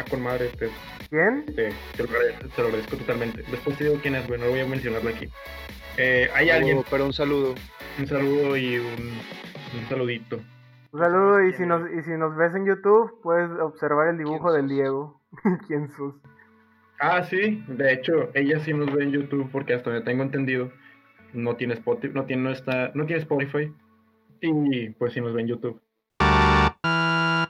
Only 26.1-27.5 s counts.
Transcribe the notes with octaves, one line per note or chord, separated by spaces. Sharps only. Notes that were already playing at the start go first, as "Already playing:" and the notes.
D2 G3 F#4 A#4 D5 A5
E3 F6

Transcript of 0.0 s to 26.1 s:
con madre, te, ¿Quién? te, te lo, agradezco, te lo agradezco totalmente. Después te digo quién es, güey, no voy a mencionarlo aquí. Eh, hay alguien, pero un saludo. Un saludo y un, un saludito. Un saludo y si nos y si nos ves en YouTube puedes observar el dibujo ¿Quién del? Diego. ¿Quién sos? Ah, sí, de hecho, ella sí nos ve en YouTube porque hasta donde tengo entendido, no tiene Spotify, no tiene, no está, no tiene Spotify y pues sí nos ve en YouTube.